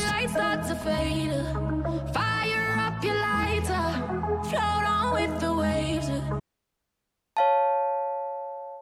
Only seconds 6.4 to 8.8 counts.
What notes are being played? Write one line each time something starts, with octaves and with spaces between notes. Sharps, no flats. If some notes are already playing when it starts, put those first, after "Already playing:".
C#5 F5 A5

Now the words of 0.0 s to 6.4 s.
Lights start to fade. Fire up your lighter. Float on with the waves.